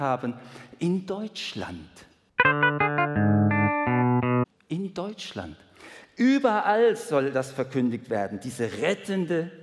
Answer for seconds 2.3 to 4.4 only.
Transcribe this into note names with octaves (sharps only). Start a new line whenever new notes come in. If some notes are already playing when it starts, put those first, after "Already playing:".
B4
D3 C5
B4
D3 G#4
F4
G#2
D4
B2
B2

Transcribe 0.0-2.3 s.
haben, in Deutschland.